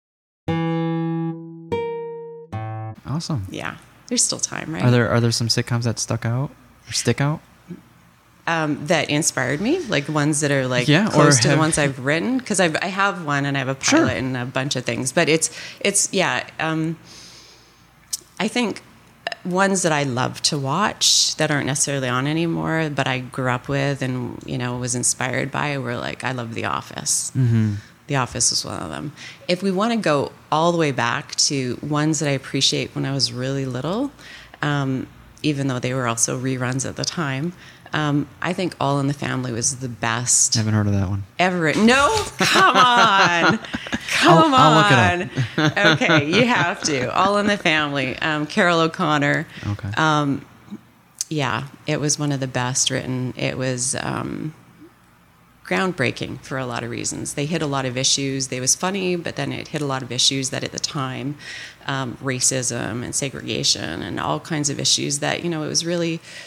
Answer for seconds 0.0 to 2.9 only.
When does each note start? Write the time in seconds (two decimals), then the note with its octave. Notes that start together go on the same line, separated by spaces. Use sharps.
0.48 E3
1.72 A#4
2.52 A2